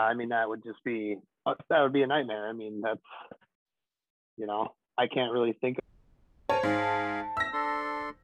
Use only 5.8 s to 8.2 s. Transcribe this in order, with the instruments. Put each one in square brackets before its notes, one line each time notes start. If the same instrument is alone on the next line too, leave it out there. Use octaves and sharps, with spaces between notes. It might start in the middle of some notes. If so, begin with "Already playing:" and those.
[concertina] A#4 G#5 [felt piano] C5 A5 [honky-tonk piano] C#5
[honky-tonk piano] G#2 [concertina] G#4 F5
[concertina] E5 [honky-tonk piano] E6 A#6
[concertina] D4 A4 C6